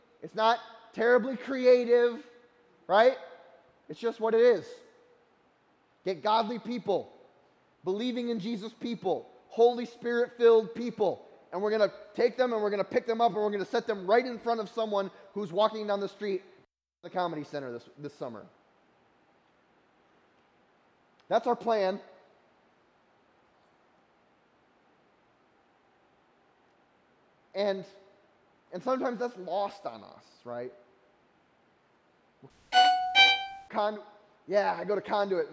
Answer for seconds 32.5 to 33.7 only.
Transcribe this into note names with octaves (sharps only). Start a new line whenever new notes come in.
F#5
G5